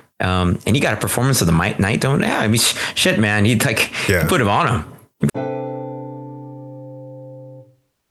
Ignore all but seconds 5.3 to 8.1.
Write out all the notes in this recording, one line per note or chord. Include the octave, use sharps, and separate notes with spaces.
C3 D4 A4 B4 E5 G5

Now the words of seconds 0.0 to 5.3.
Um, and he got a performance of the night, don't? Yeah, I mean, shit, man, he like yeah. put him on him. He yeah.